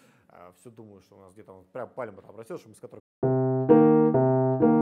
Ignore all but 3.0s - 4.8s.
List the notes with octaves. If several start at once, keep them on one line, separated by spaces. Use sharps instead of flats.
C3
D#3 A#3
C3
D#3 A#3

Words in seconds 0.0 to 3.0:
А, все думаю, что у нас где-то прям пальма там растет, что мы с которой